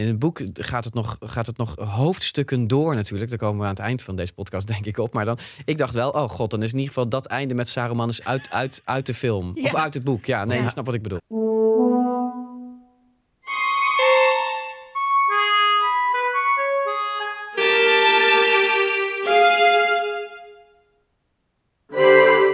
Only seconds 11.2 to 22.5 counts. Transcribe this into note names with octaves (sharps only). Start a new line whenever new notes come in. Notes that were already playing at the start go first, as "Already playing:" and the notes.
A3
B3
C6 C#6 D#6
C5 A5 A#5
C#6
G#4
B5
B4
C#6
C#5
G#4
G#5
G4 A#4 A5
G#4 F5
D3 G4 C5 B5